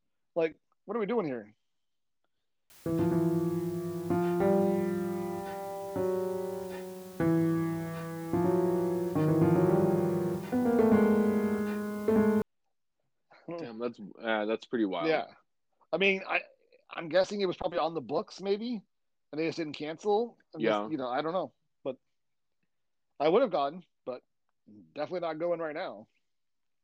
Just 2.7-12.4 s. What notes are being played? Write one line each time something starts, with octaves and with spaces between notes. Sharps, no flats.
E3
F3
E3
F3
G3
F#3
E3
F3
F#3
D#3
E3
F3
F#3
G3
B3
A#3
A3
G#3
A3
G#3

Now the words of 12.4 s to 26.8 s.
Damn, that's uh, that's pretty wild. Yeah. I mean, I, I'm guessing it was probably on the books, maybe, and they just didn't cancel. And Yeah. just, you know, I don't know. But I would have gone, but definitely not going right now.